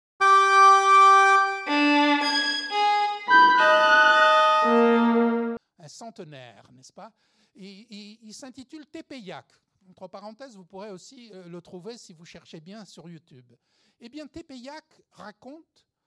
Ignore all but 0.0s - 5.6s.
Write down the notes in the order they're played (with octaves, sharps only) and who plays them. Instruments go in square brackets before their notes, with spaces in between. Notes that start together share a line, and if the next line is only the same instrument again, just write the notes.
[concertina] G4 G5 D6
[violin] D4
G#6
G#4
[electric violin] B5 G6
[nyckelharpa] D#5 A5 [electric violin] F#6
[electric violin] A#3